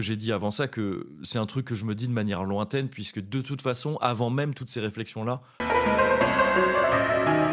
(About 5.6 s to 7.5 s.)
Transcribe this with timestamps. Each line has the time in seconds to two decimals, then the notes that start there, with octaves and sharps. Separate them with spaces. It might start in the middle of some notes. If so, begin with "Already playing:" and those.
Already playing: D#2 C3 B4
5.70 A#4
5.74 B4
5.86 G#3
5.98 C5
6.11 C5
6.21 C2 C#5
6.39 C5
6.56 F#3 C#5
6.74 D5
6.84 E5
6.92 A1 D#5
7.04 D#5
7.09 E5
7.26 D#3 G#5